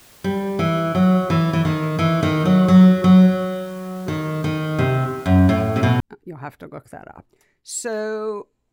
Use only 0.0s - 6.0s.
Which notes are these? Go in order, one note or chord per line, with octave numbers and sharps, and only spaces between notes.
G3
E3
F#3
E3
E3
D#3
E3
D#3
F#3
F#3
F#3
D#3
D#3
C3
F#2
A2
C3
B2